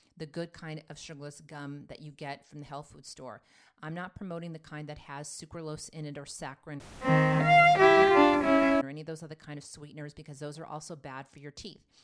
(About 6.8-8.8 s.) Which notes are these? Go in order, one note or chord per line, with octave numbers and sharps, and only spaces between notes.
D#3 C4
F5
E4 G4
D4 F4
C#4 E4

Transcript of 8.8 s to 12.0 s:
or any of those other kind of sweeteners because those are also bad for your teeth.